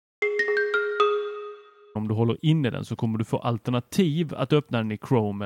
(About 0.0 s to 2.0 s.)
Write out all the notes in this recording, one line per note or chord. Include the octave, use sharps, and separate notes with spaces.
G#4 C7
A#6
G#4
G6
G#4 F6
G#4 D#6